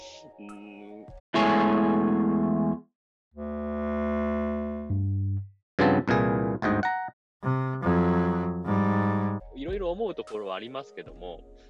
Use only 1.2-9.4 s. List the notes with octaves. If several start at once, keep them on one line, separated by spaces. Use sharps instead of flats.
E2 E3 G#3 A3 C#5 G#5
D2
G2
G2 C#3 F3 B3 C4 A5
C2 A#2 E3 G#4
G1 D2 G#2 D#5
F#5 A#5
C3
F2 F#3
G#2 G3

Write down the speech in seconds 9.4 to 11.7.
いろいろ思うところはありますけども、